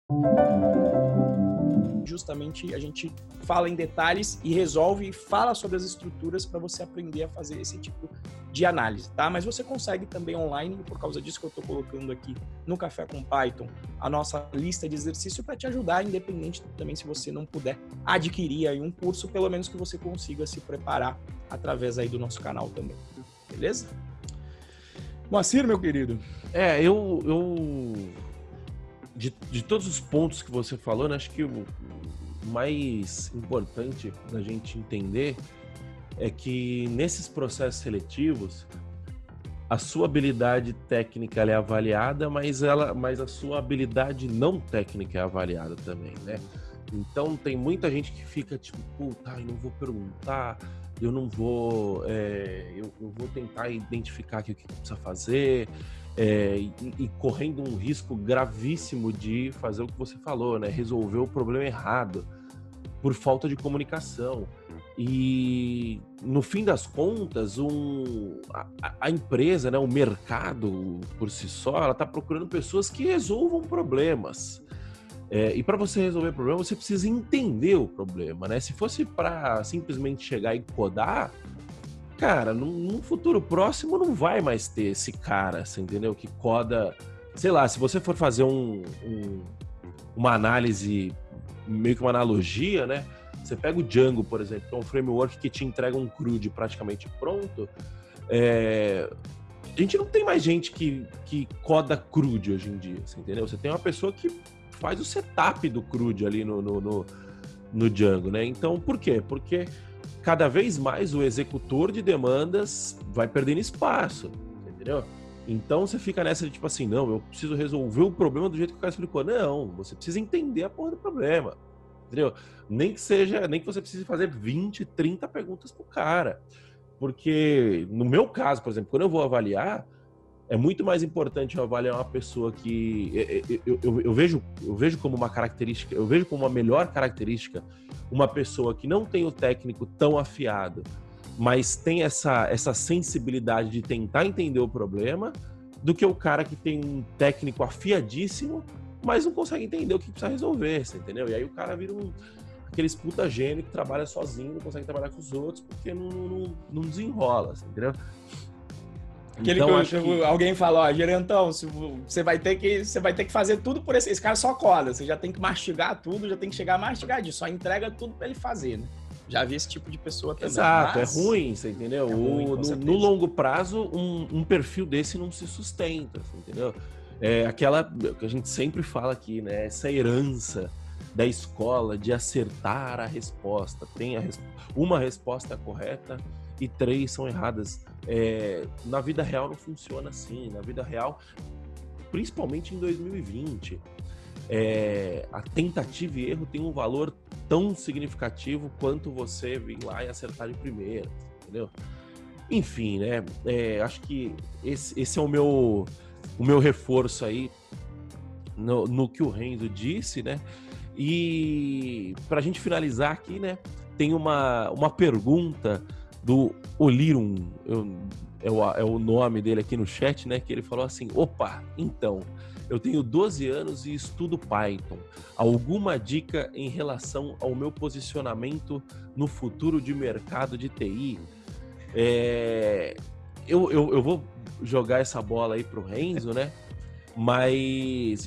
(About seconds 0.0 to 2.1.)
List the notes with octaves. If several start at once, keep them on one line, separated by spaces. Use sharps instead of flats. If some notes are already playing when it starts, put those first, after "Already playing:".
D3
C5 E5
A3 C4
D5 F#5
G2
C5 E5
F#3 C4 C5
D5
C3 C5 E5
G3 C4
G2
E3 B3 D4
A2